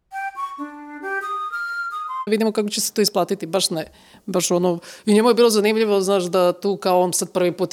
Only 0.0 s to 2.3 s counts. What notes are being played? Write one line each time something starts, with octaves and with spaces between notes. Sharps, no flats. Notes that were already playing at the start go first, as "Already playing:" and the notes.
G5
C#6
D4
G4
D#6
F6
D#6
C6